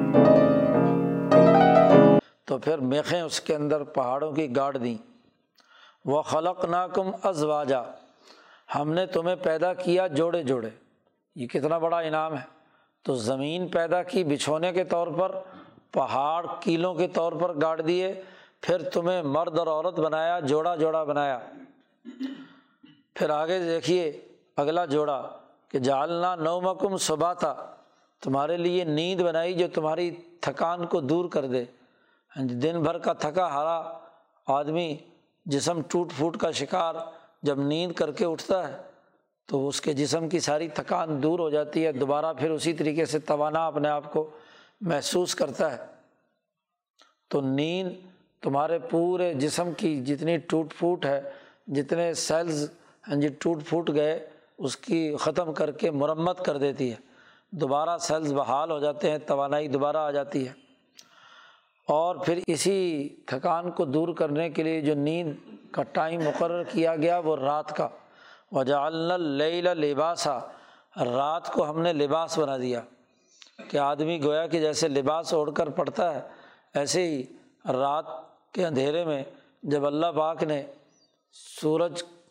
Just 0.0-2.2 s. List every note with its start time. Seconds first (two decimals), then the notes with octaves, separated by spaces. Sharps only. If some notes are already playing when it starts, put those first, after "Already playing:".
Already playing: C#3 E3 A3 C4 D#4
0.14 C#3 E3 A3 C4 D#4 D5
0.25 D#5
0.36 D5
0.73 C#3 F3 A#3
1.31 C#3 F3 A#3 D#5
1.46 E5
1.54 G5
1.60 F#5
1.75 E5
1.90 C#3 E3 G#3 C4 D5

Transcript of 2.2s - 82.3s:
تو پھر میخیں اس کے اندر پہاڑوں کی گاڑ دیں۔ وہ خلق ناکم ازواجا ہم نے تمہیں پیدا کیا جوڑے جوڑے۔ یہ کتنا بڑا انعام ہے۔ تو زمین پیدا کی بچھونے کے طور پر، پہاڑ کیلوں کے طور پر گاڑ دیے۔ پھر تمہیں مرد اور عورت بنایا، جوڑا جوڑا بنایا۔ پھر آگے دیکھیے اگلا جوڑا کہ جالنا نو مکم صبح تھا تمہارے لیے نیند بنائی جو تمہاری تھکان کو دور کر دے۔ ہاں جی، دن بھر کا تھکا ہارا آدمی، جسم ٹوٹ پھوٹ کا شکار جب نیند کر کے اٹھتا ہے تو اس کے جسم کی ساری تھکان دور ہو جاتی ہے، دوبارہ پھر اسی طریقے سے توانا اپنے آپ کو محسوس کرتا ہے۔ تو نیند تمہارے پورے جسم کی جتنی ٹوٹ پھوٹ ہے، جتنے سیلز ہاں جی ٹوٹ پھوٹ گئے، اس کی ختم کر کے مرمت کر دیتی ہے۔ دوبارہ سیلز بحال ہو جاتے ہیں، توانائی دوبارہ آ جاتی ہے۔ اور پھر اسی تھکان کو دور کرنے کے لیے جو نیند کا ٹائم مقرر کیا گیا، وہ رات کا۔ وجا لباسا۔ رات کو ہم نے لباس بنا دیا۔ کہ آدمی گویا کہ جیسے لباس اوڑھ کر پڑتا ہے، ایسے ہی رات کے اندھیرے میں جب اللہ پاک نے سورج